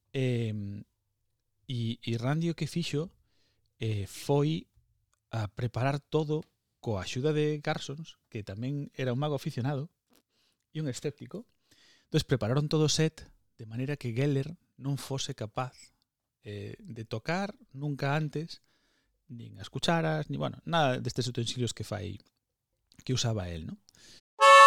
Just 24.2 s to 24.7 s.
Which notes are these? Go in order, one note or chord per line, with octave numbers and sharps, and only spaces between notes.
A4 C#5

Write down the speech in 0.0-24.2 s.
e, e, e Randy o que fixo eh, foi a preparar todo coa axuda de Carsons, que tamén era un mago aficionado e un escéptico. Entón, prepararon todo o set de maneira que Geller non fose capaz eh, de tocar nunca antes nin as cucharas, ni, bueno, nada destes utensilios que fai que usaba él, ¿no?